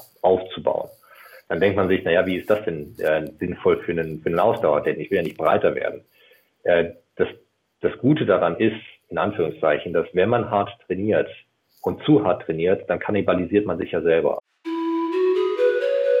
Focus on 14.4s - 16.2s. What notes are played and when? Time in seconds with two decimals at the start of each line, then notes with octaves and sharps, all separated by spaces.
14.65 E4
15.12 F#4
15.35 G#4
15.57 B4
15.80 C#5
16.04 B4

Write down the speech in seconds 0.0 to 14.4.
aufzubauen. Dann denkt man sich, naja, wie ist das denn äh, sinnvoll für einen, für einen Ausdauerten? Ich will ja nicht breiter werden. Äh, das, das Gute daran ist, in Anführungszeichen, dass wenn man hart trainiert und zu hart trainiert, dann kannibalisiert man sich ja selber.